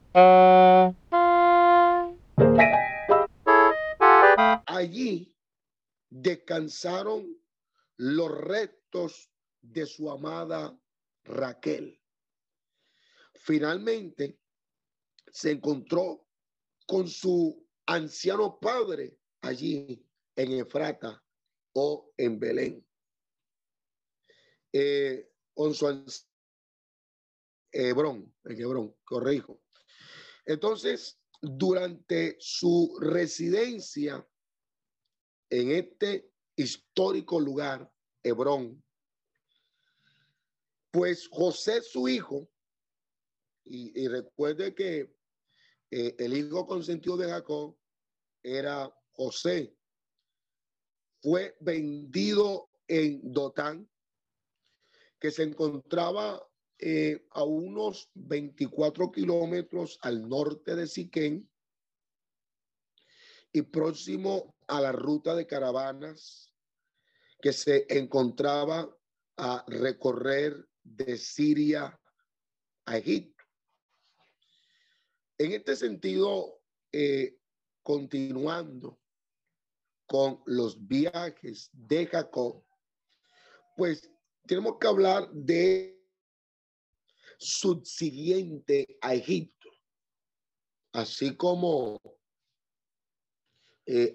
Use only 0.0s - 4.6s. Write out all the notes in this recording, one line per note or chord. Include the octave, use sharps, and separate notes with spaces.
F#3
F4
D#1 A#2 A#3 G#4 A#4 C5
E5 G#5 A#6 B6 D7 D#7
D#5 G5 G#5
G4 G#4 D#5 F5 B5 E6
E4 G#4 A4 C#5
D#5
F4 G4 A4 F#5 G#5
G4 G#4 B4 D5 G5
A3 F5 G5 B5 D#6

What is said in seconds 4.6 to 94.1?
allí descansaron los restos de su amada Raquel. Finalmente se encontró con su anciano padre allí en Efrata o en Belén. Eh, Hebrón, en Hebrón, corrijo. Entonces, durante su residencia en este histórico lugar, Hebrón, pues José, su hijo, y, recuerde que eh, el hijo consentido de Jacob era José, fue vendido en Dotán, que se encontraba eh, a unos 24 kilómetros al norte de Siquén y próximo a la ruta de caravanas que se encontraba a recorrer de Siria a Egipto. En este sentido, eh, continuando, con los viajes de Jacob, pues tenemos que hablar de subsiguiente a Egipto, así como eh,